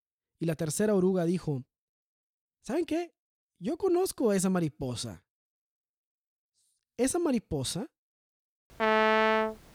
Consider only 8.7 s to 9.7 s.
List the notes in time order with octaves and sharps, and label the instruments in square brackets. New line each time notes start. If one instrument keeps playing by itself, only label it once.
[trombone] A3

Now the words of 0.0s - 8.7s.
Y la tercera oruga dijo, ¿saben qué? Yo conozco a esa mariposa. Esa mariposa